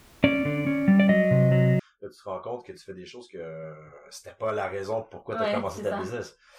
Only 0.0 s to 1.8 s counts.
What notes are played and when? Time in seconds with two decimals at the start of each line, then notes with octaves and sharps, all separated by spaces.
0.24 C#4 D5
0.45 D3
0.67 C#4
0.88 G3
1.00 D5
1.09 F#3 D#5
1.31 C3
1.52 F#3